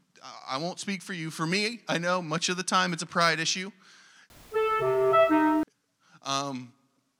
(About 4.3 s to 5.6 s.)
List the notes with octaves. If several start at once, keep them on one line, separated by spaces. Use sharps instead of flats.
A4
C3
E5
D#4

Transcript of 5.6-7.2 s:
Um,